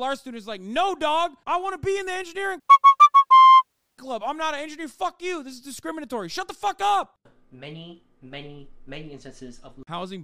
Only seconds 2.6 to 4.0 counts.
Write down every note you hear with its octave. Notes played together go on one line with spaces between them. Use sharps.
C#6
C#6
D6
C#6
C6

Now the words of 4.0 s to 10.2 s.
club. I'm not an engineer. Fuck you. This is discriminatory. Shut the fuck up. Many many, many instances of housing